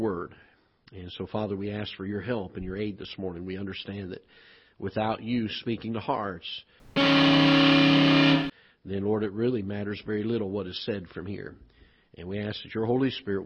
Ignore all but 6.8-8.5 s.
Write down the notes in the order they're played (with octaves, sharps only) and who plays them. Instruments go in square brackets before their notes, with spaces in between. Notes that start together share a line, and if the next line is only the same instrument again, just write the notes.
[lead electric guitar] D#3 C#4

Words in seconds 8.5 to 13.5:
then, Lord, it really matters very little what is said from here. And we ask that your Holy Spirit